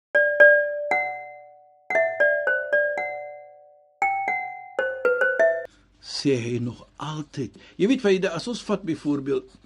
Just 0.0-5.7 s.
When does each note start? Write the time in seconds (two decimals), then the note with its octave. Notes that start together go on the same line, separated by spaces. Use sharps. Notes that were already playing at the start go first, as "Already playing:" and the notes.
0.15 D5
0.40 D5
0.91 F#5
1.90 F#5
1.95 E5
2.20 D5
2.47 C5
2.73 D5
2.98 F#5
4.02 G5
4.28 F#5
4.79 C5
5.05 B4
5.21 C5
5.40 E5